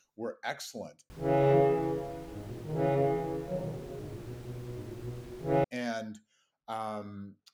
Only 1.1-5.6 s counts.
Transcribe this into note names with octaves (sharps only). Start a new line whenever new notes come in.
C#3 E3
G#2
B2
A#2
D#3
C#3 E3
D#3 F#3
B2 D#3
C#3
C#3
G#2
A#2
B2
B2
B2
G#2
A#2
B2
C#3 E3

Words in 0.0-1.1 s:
were excellent.